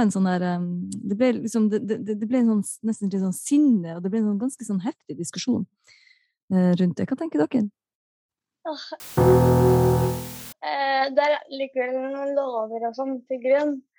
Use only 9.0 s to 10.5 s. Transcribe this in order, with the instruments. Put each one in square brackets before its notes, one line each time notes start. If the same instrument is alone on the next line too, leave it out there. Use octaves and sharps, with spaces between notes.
[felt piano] E1 B2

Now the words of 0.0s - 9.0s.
en sånn der, eh, Det ble, liksom, det, det, det ble sånn, nesten litt sånn sinne, og det ble en sånn ganske sånn heftig diskusjon rundt det. Hva tenker dere? Oh,